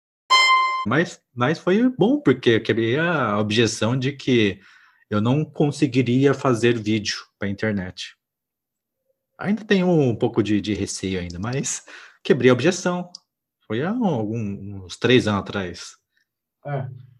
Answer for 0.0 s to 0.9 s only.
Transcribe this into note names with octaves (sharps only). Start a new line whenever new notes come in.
C6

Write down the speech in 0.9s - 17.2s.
mas, mas foi bom, porque eu quebrei a objeção de que eu não conseguiria fazer vídeo para internet. Ainda tenho um pouco de, de receio ainda, mas quebrei a objeção. Foi há alguns uns três anos atrás. É,